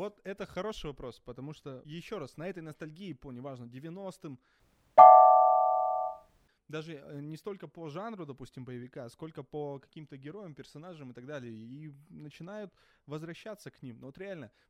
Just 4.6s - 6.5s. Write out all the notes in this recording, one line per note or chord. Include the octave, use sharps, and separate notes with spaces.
D#5 E5 F#5 A5 D6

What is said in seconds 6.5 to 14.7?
даже э, не столько по жанру, допустим, боевика, сколько по каким-то героям, персонажам и так далее, и начинают возвращаться к ним. Но вот реально,